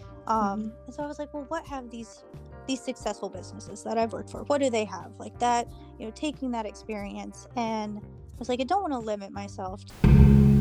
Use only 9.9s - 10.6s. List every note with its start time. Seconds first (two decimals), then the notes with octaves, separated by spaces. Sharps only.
10.04 C#2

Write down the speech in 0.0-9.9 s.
Um, And so I was like, well, what have these these successful businesses that I've worked for? What do they have like that? You know, taking that experience, and I was like, I don't want to limit myself